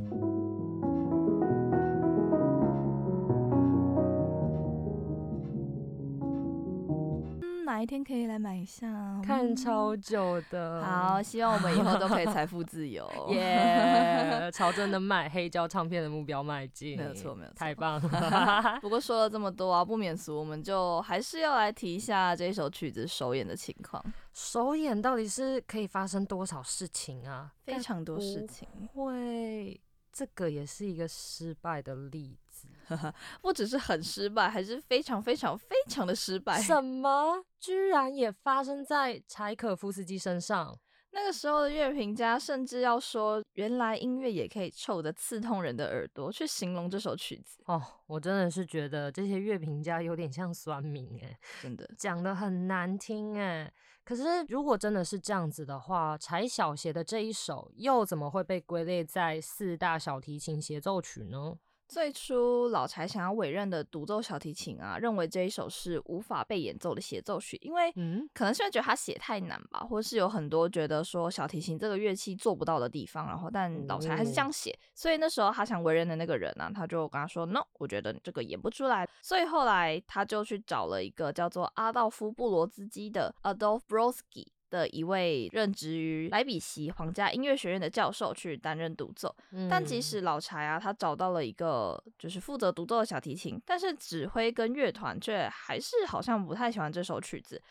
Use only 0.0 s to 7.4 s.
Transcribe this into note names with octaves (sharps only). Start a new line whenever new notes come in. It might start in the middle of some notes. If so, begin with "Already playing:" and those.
Already playing: G#2
G#2 F#4
E4
G#3
E3
E2 C#4
E2
E4
G#3
F#4
B2
E2 F#4
E2
E4
G#3
D#4
C#3
C#2
C#2
F#3
B2
F#2 C#4
F#2
F#3 D#4
D#3
D#2
D#2
G#3
D#3
C#2
C#2
G#3
C#3
E2 C#4
E2
F#3
D#3
D#2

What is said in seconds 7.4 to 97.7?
嗯，哪一天可以来买一下？看嗯超久的。好，希望我们以后都可以财富自由。耶 朝真的买黑胶唱片的目标迈进。没有错没有错太棒了。不过说了这么多啊，不免俗，我们就还是要来提一下这一首曲子首演的情况，首演到底是可以发生多少事情啊？非常多事情，会，这个也是一个失败的例子。不只是很失败，还是非常非常非常的失败。什么？居然也发生在柴可夫斯基身上？那个时候的乐评家甚至要说，原来音乐也可以臭得刺痛人的耳朵，去形容这首曲子，哦，我真的是觉得这些乐评家有点像酸民哎，真的。讲的很难听哎。可是如果真的是这样子的话，柴小协的这一首又怎么会被归类在四大小提琴协奏曲呢？最初老柴想要委任的独奏小提琴啊，认为这一首是无法被演奏的协奏曲，因为嗯，可能是因为觉得他写太难吧，或是有很多觉得说小提琴这个乐器做不到的地方，然后但老柴还是这样写，所以那时候他想委任的那个人呢、他就跟他说 no，我觉得你这个演不出来，所以后来他就去找了一个叫做阿道夫布罗兹基的 Adolf Brodsky。的一位任职于莱比锡皇家音乐学院的教授去担任独奏，但即嗯使老柴啊，他找到了一个就是负责独奏的小提琴，但是指挥跟乐团却还是好像不太喜欢这首曲子。